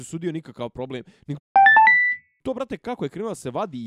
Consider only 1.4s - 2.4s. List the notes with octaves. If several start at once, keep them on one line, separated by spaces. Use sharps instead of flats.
G5
A6
A5
B6